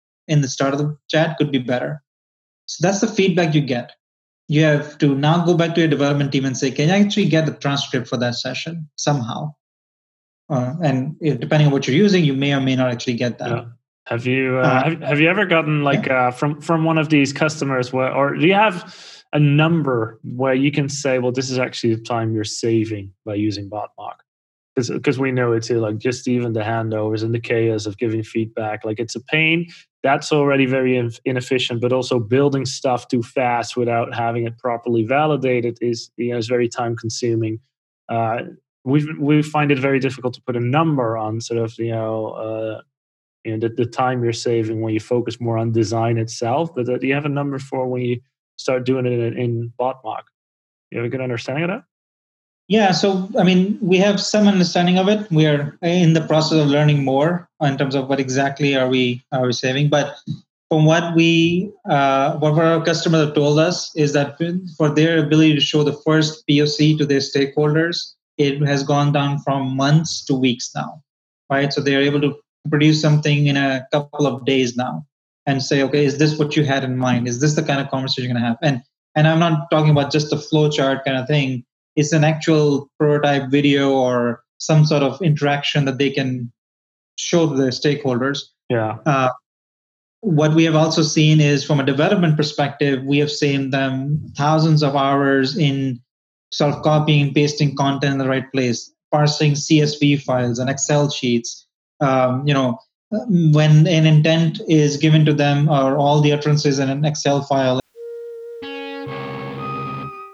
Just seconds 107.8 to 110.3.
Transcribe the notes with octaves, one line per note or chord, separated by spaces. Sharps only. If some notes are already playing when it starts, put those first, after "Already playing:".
A#4
C#4
C#2 C3 C#5
G4 D#6